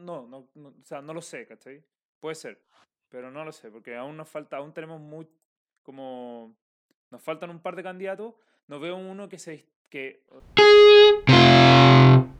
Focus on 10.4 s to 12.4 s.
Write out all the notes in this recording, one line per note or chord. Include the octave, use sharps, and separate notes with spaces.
G#4
C3 F4